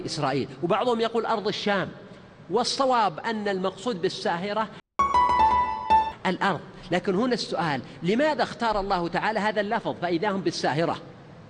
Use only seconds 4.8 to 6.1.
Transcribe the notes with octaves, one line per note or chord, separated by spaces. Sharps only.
C#6
B5
B5
A5
B5
A5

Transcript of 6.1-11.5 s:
الأرض. لكن هنا السؤال لماذا اختار الله تعالى هذا اللفظ فإذا هم بالساهرة؟